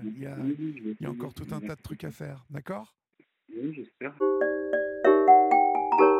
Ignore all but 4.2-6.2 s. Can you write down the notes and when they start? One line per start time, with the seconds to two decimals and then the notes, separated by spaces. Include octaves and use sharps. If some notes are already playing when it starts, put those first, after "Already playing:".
Already playing: D#4 G4 C5
4.41 D5
4.73 D5
5.05 D#4 G4 A#4 C#5 E5
5.28 F#5
5.51 G5
5.75 G#5
5.92 A#5
5.98 D#4 G4 A#4 C#5 A5